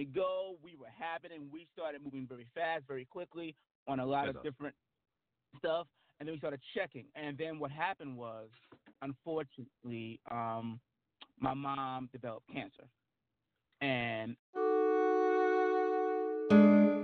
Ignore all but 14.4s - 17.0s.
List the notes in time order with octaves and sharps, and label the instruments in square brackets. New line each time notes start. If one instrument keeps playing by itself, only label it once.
[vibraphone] D#4 A4 D6 [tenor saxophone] F#4
[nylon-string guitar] G#3 [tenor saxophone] D4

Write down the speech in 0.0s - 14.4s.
the go. We were happening. We started moving very fast, very quickly on a lot That's of awesome. different stuff, and then we started checking. And then what happened was, unfortunately, um, my mom developed cancer, and